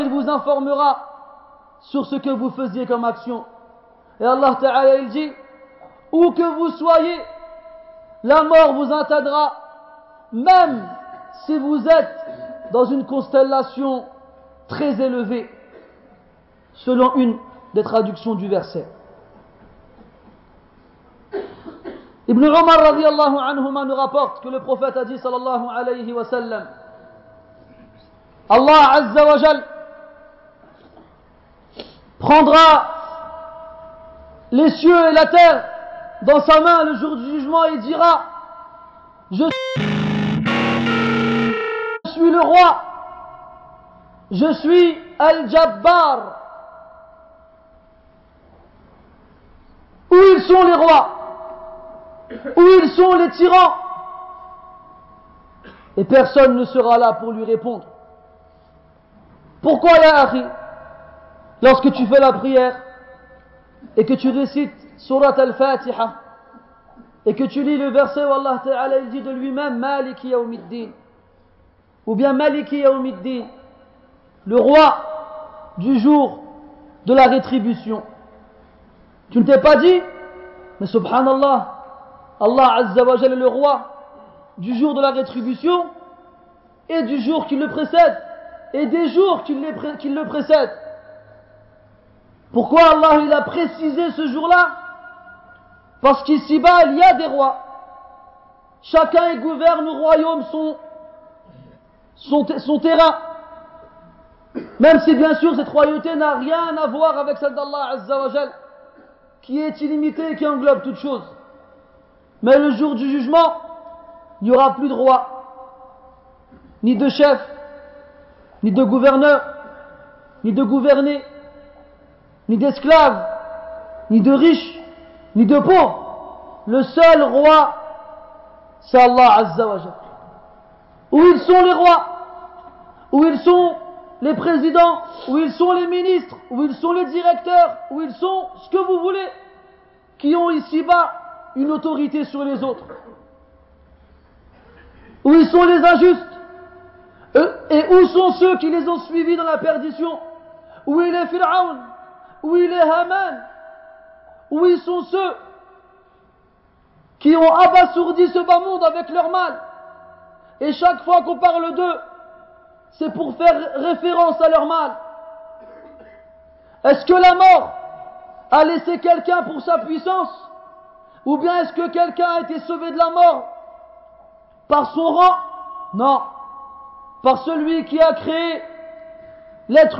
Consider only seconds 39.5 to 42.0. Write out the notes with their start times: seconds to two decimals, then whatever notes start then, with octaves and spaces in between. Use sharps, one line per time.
39.51 C5
39.77 D#2 G#3
40.47 G2 A#3 E4 A#4 C#5
40.87 A4 A#4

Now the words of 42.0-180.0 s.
suis le roi, je suis Al-Jabbar. Où ils sont les rois? Où ils sont les tyrans? Et personne ne sera là pour lui répondre. Pourquoi ya Akhi? Lorsque tu fais la prière et que tu récites Surat al-Fatiha et que tu lis le verset où Allah dit de lui-même Maliki Yawmiddin. Ou bien Maliki Yawmiddin le roi du jour de la rétribution tu ne t'es pas dit mais subhanallah Allah Azza wa Jalla est le roi du jour de la rétribution et du jour qui le précède et des jours qui, le précèdent pourquoi Allah il a précisé ce jour-là? Parce qu'ici-bas, il y a des rois. Chacun gouverne au royaume son, son, terrain. Même si bien sûr cette royauté n'a rien à voir avec celle d'Allah Azzawajal, qui est illimitée et qui englobe toutes choses. Mais le jour du jugement, il n'y aura plus de roi, ni de chef, ni de gouverneur, ni de gouverné, ni d'esclaves, ni de riches, ni de pauvres. Le seul roi, c'est Allah Azza wa Où ils sont les rois? Où ils sont les présidents Où ils sont les ministres Où ils sont les directeurs Où ils sont ce que vous voulez Qui ont ici-bas une autorité sur les autres. Où ils sont les injustes. Et où sont ceux qui les ont suivis dans la perdition? Où il est Pharaon Où il est Haman? Où ils sont ceux qui ont abasourdi ce bas monde avec leur mal? Et chaque fois qu'on parle d'eux, c'est pour faire référence à leur mal. Est-ce que la mort a laissé quelqu'un pour sa puissance? Ou bien est-ce que quelqu'un a été sauvé de la mort par son rang? Non. Par celui qui a créé l'être